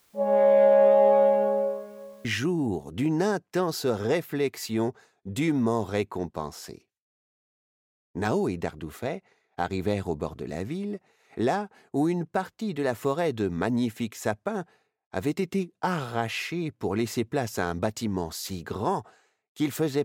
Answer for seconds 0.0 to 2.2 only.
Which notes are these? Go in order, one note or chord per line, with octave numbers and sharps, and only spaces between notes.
G#3 C#5